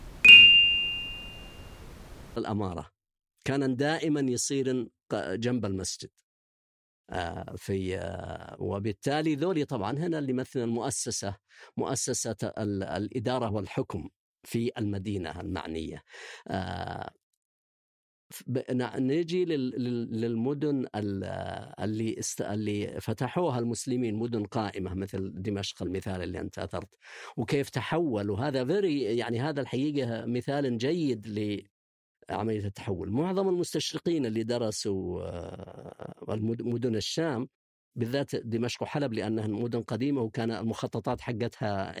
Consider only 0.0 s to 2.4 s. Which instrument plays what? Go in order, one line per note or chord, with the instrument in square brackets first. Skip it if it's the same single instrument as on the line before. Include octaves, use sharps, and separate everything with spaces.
[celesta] D#7 F7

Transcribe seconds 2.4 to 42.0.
الأمارة. كان دائما يصير جنب المسجد. آه، في آه، وبالتالي ذولي طبعا هنا اللي يمثل المؤسسة مؤسسة الإدارة والحكم في المدينة المعنية. آه، نجي للمدن اللي اللي فتحوها المسلمين مدن قائمة مثل دمشق المثال اللي أنت أثرت. وكيف تحول وهذا فيري يعني هذا الحقيقة مثال جيد عملية التحول. معظم المستشرقين اللي درسوا آه، مدن الشام بالذات دمشق وحلب لأنها مدن قديمة وكان المخططات حقتها